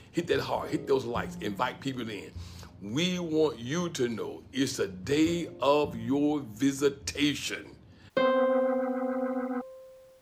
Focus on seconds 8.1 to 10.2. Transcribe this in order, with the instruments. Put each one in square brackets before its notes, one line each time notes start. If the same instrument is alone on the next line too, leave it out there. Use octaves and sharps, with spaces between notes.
[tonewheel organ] B3 C4 [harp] C5